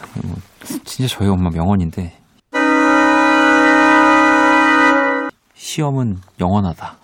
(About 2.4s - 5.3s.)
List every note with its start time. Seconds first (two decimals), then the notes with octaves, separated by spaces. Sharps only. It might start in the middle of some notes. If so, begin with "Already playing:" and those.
2.54 C#4 D#4 B4 B5